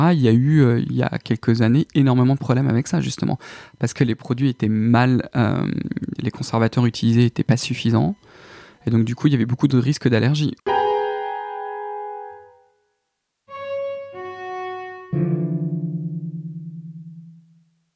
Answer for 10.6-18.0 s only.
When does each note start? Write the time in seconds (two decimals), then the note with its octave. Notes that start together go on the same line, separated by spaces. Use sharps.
10.66 G#4 B4 G5 A#5
13.51 C#5
14.16 F#4
15.13 D3 E3 F3